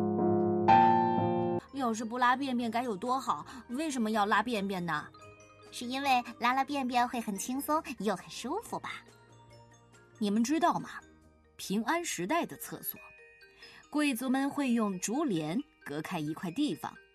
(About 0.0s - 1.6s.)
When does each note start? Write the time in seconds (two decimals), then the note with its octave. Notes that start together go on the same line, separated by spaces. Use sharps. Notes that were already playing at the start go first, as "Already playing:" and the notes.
Already playing: G#2 F3
0.18 G#2 F3
0.68 A#2 F3 G5 A5
1.18 A#2 F3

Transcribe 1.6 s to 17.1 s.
要是不拉便便该有多好？为什么要拉便便呢？是因为拉了便便会很轻松又很舒服吧？你们知道吗？平安时代的厕所，贵族们会用竹帘隔开一块地方，